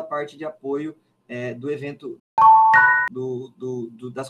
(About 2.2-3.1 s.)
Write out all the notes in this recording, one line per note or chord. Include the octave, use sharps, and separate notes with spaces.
A5 C#6
B5 F#6 A#6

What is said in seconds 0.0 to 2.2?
parte de apoio é, do evento,